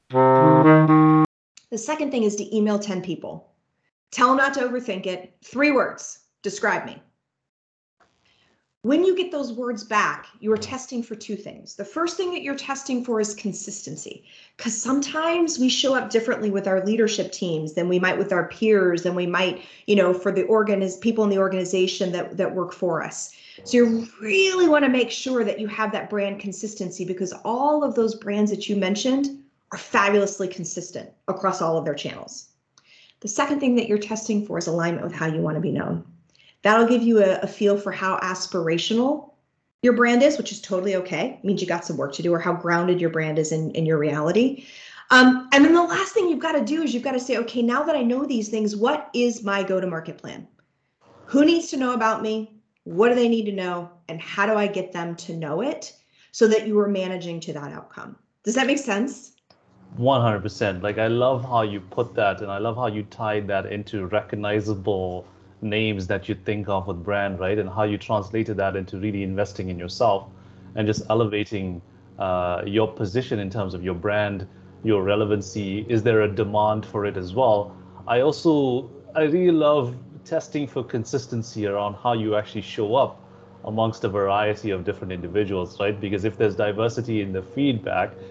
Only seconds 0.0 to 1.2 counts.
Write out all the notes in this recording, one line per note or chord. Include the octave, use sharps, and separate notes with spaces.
C3
D#3
D#3
D#3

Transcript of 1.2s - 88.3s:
The second thing is to email 10 people. Tell them not to overthink it. Three words. Describe me when you get those words back, you are testing for two things. The first thing that you're testing for is consistency, because sometimes we show up differently with our leadership teams than we might with our peers, than we might, you know, for the organiz- people in the organization that, that work for us. So you really want to make sure that you have that brand consistency because all of those brands that you mentioned are fabulously consistent across all of their channels. The second thing that you're testing for is alignment with how you want to be known. That'll give you a, a feel for how aspirational your brand is, which is totally okay. It means you got some work to do, or how grounded your brand is in, in your reality. Um, and then the last thing you've got to do is you've got to say, okay, now that I know these things, what is my go to market plan? Who needs to know about me? What do they need to know? And how do I get them to know it so that you are managing to that outcome? Does that make sense? 100%. Like, I love how you put that, and I love how you tied that into recognizable names that you think of with brand, right? And how you translated that into really investing in yourself and just elevating uh, your position in terms of your brand, your relevancy. Is there a demand for it as well? I also, I really love testing for consistency around how you actually show up amongst a variety of different individuals, right? Because if there's diversity in the feedback,